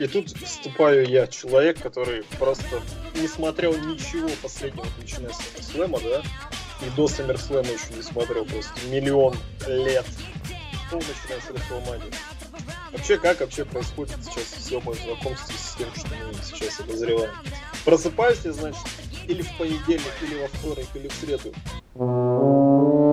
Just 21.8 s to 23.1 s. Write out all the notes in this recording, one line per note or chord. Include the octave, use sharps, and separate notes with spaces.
B2
C#3
D3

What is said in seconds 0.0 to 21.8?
И тут вступаю я, человек, который просто не смотрел ничего последнего, начиная с Слэма, да, и до Саммерслэма еще не смотрел, просто миллион лет. Ну, начиная с Рестлмании. Вообще, как вообще происходит сейчас все мое знакомство с тем, что мы сейчас обозреваем? Просыпаюсь я, значит, или в понедельник, или во вторник, или в среду